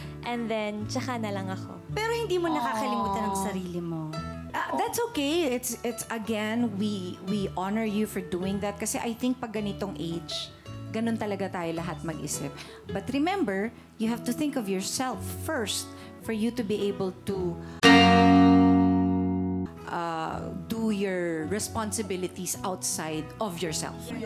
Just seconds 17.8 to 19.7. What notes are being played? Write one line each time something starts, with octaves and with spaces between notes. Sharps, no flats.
F#2 A#3 A#5